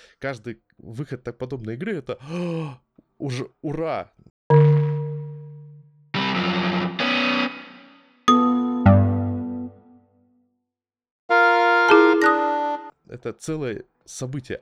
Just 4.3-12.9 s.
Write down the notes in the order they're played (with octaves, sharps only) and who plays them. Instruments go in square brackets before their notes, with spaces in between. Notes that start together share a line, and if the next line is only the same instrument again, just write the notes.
[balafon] D3
[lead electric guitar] G3 C4
F#2 F3
B3 C#4
[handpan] B3 F4 A4 [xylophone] D#6
[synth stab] G2
[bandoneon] F4 A#4 F5
[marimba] E4 G#4 A5
[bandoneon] D4 [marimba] D#6 F#6 A#6